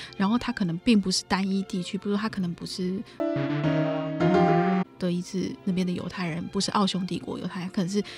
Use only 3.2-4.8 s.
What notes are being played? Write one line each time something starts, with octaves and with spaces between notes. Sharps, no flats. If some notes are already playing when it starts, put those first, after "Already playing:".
Already playing: D4 E4
C#3
D3
D#3 C#4 D#4
E3 D#4 F4
F#3
F4 G4
F3
E3 F4 G4
F3
F#3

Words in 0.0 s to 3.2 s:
然后他可能并不是单一地区，比如说他可能不是。